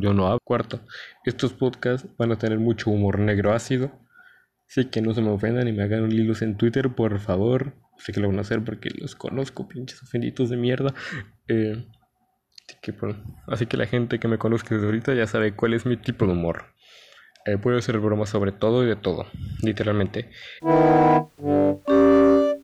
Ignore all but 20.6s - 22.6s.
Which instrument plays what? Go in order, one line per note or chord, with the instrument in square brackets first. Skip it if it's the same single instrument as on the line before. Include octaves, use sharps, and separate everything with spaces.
[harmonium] D#3 B3 E4
G2 D3
[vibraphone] C#4 G4 [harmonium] D5